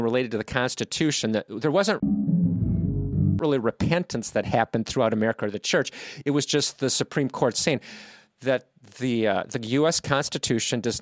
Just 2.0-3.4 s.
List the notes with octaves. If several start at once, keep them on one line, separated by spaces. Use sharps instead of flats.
G#3 C#4
E3 F3 G#3
A2 C4
A#1 F#2 A#2 E3
G1 C#3
G2 D3 E3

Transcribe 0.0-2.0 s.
related to the Constitution that there wasn't